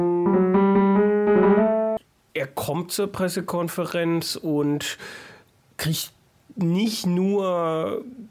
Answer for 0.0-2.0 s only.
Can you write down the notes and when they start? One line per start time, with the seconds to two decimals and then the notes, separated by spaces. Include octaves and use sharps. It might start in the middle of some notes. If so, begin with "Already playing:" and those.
Already playing: F3
0.26 G3
0.33 F#3
0.54 G3
0.75 G3
0.95 G#3
1.27 G#3
1.35 F#3
1.43 G3
1.50 G#3
1.57 A3